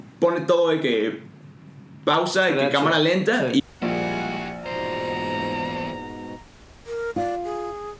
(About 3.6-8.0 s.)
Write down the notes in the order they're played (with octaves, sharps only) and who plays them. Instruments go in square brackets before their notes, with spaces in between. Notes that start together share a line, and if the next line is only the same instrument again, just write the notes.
[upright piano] A#1 [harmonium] G3 G#3 A#3 [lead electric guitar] E4 G4 [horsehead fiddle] F#5 G#5
[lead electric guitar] E2 C5 [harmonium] G#2 B2 [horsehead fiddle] A#5
[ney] A#4
[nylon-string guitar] F4 [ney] D5
[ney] G#4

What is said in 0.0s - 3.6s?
pone todo de que pausa, de que cámara lenta Sí.